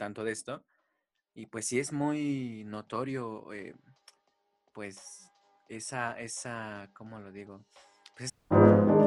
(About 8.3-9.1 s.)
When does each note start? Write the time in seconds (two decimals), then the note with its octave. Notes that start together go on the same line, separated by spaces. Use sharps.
8.51 G#1 G#2 F3 G#3 B3
8.87 D#3 G#3 D4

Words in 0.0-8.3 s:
tanto de esto, y pues sí es muy notorio, eh, pues, esa, esa, ¿cómo lo digo? Pues